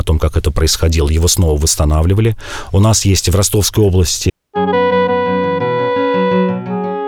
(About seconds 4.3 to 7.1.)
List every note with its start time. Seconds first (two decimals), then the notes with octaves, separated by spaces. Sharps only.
4.55 F#2 G#4
4.66 G#4
4.72 B3 B4
4.90 F#2 B4
5.08 B3 B4
5.26 F#2
5.44 E3
5.60 B2 B4
5.79 C#4
5.96 C#4
6.14 F#3
6.31 F#3
6.49 B2
6.66 F#3 G#4
6.84 C#4